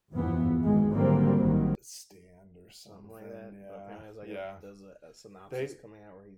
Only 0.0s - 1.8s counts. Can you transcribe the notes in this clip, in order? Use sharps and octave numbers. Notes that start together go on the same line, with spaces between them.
F#1 E2 G2 E3 F3 B3
G#1 G#2 G#3
D3 F#3 G3 A#3 C4
A#1 D#3 F#3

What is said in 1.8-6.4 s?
stand or something, Something like that. Yeah, apparently, there's like yeah, a, there's a, a synopsis They- coming out where he